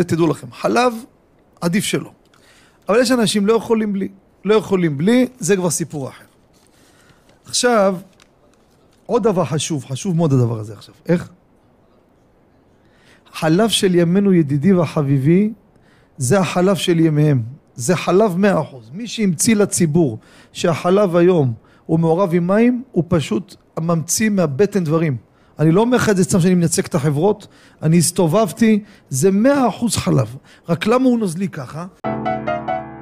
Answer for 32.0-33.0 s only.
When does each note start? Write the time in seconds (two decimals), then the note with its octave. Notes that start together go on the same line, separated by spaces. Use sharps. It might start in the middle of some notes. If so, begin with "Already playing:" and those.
32.04 D2 C3 E3 A3 E5 F#5
32.26 E5 F#5
32.47 D#5 F5
32.68 E5 F#5